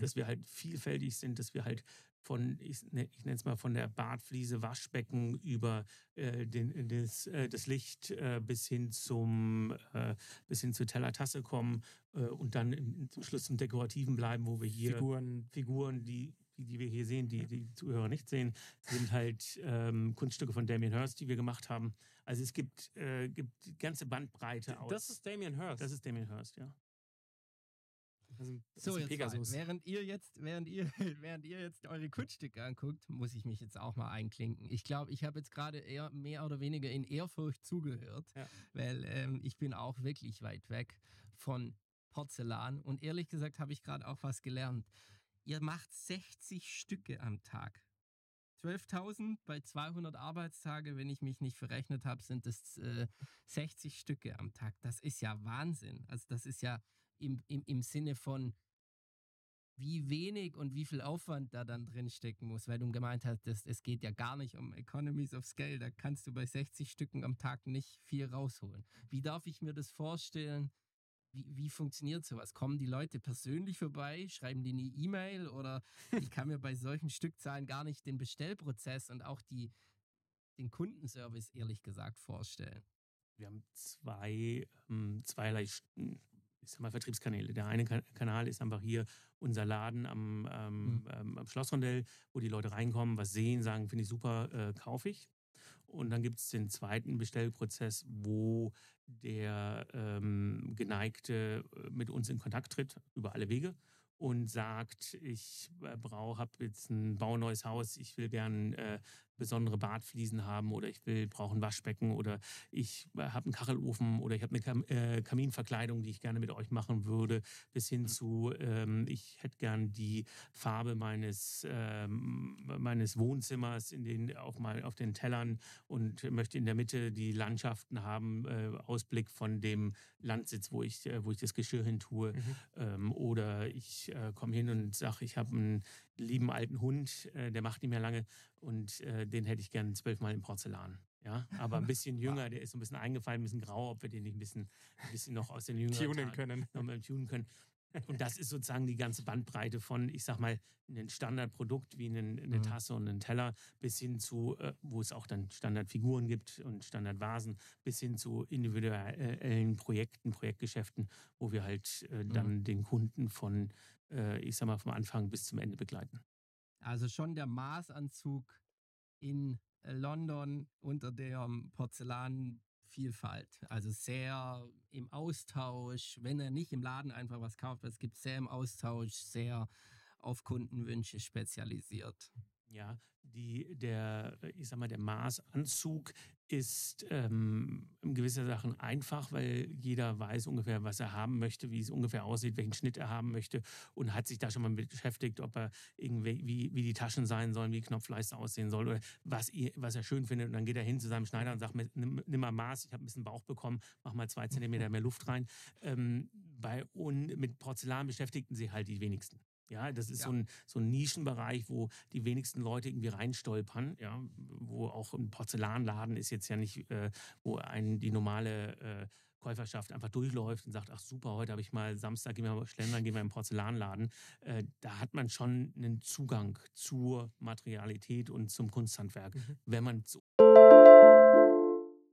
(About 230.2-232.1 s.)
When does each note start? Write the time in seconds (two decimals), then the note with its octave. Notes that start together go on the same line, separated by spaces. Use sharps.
230.39 A3 A4 C5
230.56 C5 E5
230.71 D4 F4 A4 C5 E5
230.86 C5 E5
231.02 A3
231.33 D4 F4 A4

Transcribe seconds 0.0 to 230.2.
dass wir halt vielfältig sind, dass wir halt von, ich, ne, ich nenne es mal von der Bartfliese, Waschbecken über äh, den, das, äh, das Licht äh, bis hin zum äh, bis hin zur Tellertasse kommen äh, und dann im, zum Schluss zum Dekorativen bleiben, wo wir hier Figuren. Figuren, die, die, die wir hier sehen, die die Zuhörer nicht sehen, sind halt ähm, Kunststücke von Damien Hirst, die wir gemacht haben. Also es gibt, äh, gibt die ganze Bandbreite aus. Das ist Damien Hirst. das ist Damien Hirst, ja. Das ist ein, das So, jetzt Pegasus. mal, während ihr jetzt, während ihr, während ihr jetzt eure Kunststücke anguckt, muss ich mich jetzt auch mal einklinken. Ich glaube, ich habe jetzt gerade eher mehr oder weniger in Ehrfurcht zugehört, Ja. weil ähm, ich bin auch wirklich weit weg von Porzellan und ehrlich gesagt habe ich gerade auch was gelernt. Ihr macht 60 Stücke am Tag. 12.000 bei 200 Arbeitstage, wenn ich mich nicht verrechnet habe, sind es äh, 60 Stücke am Tag. Das ist ja Wahnsinn. Also das ist ja im, im, im Sinne von, wie wenig und wie viel Aufwand da dann drin stecken muss, weil du gemeint hast, es geht ja gar nicht um Economies of Scale, da kannst du bei 60 Stücken am Tag nicht viel rausholen. Wie darf ich mir das vorstellen? Wie, wie funktioniert sowas? Kommen die Leute persönlich vorbei? Schreiben die eine E-Mail? Oder ich kann mir bei solchen Stückzahlen gar nicht den Bestellprozess und auch die, den Kundenservice ehrlich gesagt vorstellen. Wir haben zwei, ähm, zweierlei ich sag mal, Vertriebskanäle. Der eine Ka- Kanal ist einfach hier unser Laden am, ähm, Mhm. am Schlossrondell, wo die Leute reinkommen, was sehen, sagen, finde ich super, äh, kaufe ich. Und dann gibt es den zweiten Bestellprozess, wo der ähm, Geneigte äh, mit uns in Kontakt tritt, über alle Wege, und sagt, ich äh, brauche, habe jetzt ein bauneues Haus, ich will gern äh, besondere Badfliesen haben oder ich will brauche ein Waschbecken oder ich äh, habe einen Kachelofen oder ich habe eine Kam äh, Kaminverkleidung, die ich gerne mit euch machen würde, bis hin zu ähm, ich hätte gern die Farbe meines ähm, meines Wohnzimmers in den auch mal auf den Tellern und möchte in der Mitte die Landschaften haben, äh, Ausblick von dem Landsitz, wo ich äh, wo ich das Geschirr hin tue Mhm. ähm, oder ich ich äh, komme hin und sage, ich habe einen lieben alten Hund, äh, der macht nicht mehr lange und äh, den hätte ich gerne zwölfmal in Porzellan. Ja, aber ein bisschen jünger, der ist so ein bisschen eingefallen, ein bisschen grau, ob wir den nicht ein bisschen, ein bisschen noch aus den jüngeren Tunen können. noch mal tunen können. Und das ist sozusagen die ganze Bandbreite von, ich sag mal, ein Standardprodukt wie einen, eine Mhm. Tasse und einen Teller bis hin zu, äh, wo es auch dann Standardfiguren gibt und Standardvasen, bis hin zu individuellen Projekten, Projektgeschäften, wo wir halt äh, dann den Kunden von, äh, ich sag mal, vom Anfang bis zum Ende begleiten. Also schon der Maßanzug in London unter der Porzellanvielfalt. Also sehr im Austausch, wenn er nicht im Laden einfach was kauft, es gibt sehr im Austausch, sehr auf Kundenwünsche spezialisiert. Ja, die, der, ich sag mal, der Maßanzug ist ähm, in gewisser Sachen einfach, weil jeder weiß ungefähr, was er haben möchte, wie es ungefähr aussieht, welchen Schnitt er haben möchte und hat sich da schon mal mit beschäftigt, ob er irgendwie, wie, wie die Taschen sein sollen, wie die Knopfleiste aussehen soll oder was, was er schön findet. Und dann geht er hin zu seinem Schneider und sagt, nimm, nimm mal Maß, ich habe ein bisschen Bauch bekommen, mach mal zwei Zentimeter mehr Luft rein. Ähm, bei, und mit Porzellan beschäftigten sie halt die wenigsten. Ja, das ist Ja. so, ein, so ein Nischenbereich, wo die wenigsten Leute irgendwie reinstolpern. Ja, wo auch ein Porzellanladen ist jetzt ja nicht, äh, wo einen die normale äh, Käuferschaft einfach durchläuft und sagt, ach super, heute habe ich mal Samstag, gehen wir mal schlendern, gehen wir im Porzellanladen. Äh, da hat man schon einen Zugang zur Materialität und zum Kunsthandwerk, wenn man zu